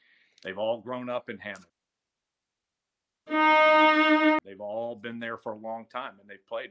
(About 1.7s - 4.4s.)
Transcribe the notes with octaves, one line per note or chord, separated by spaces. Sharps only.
D#4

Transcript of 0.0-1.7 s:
They've all grown up in Hammond.